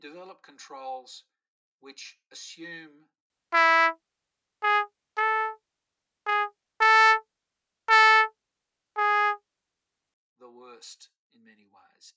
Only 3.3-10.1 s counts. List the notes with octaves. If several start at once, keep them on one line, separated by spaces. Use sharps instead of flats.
E4
G#4
A4
G#4
A4
A4
G#4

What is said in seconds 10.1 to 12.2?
the worst in many ways.